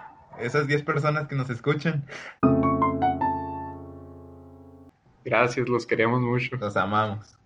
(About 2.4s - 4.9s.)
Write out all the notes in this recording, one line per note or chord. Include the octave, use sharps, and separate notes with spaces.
F2 C#3 A3 D#6
C#6
C6
F#5
A5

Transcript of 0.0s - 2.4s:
Esas 10 personas que nos escuchan,